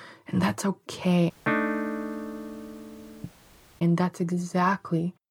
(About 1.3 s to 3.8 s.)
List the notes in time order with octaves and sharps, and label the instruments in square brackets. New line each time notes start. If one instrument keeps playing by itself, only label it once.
[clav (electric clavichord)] A3 D4 D#4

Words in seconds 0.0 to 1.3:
and that's okay.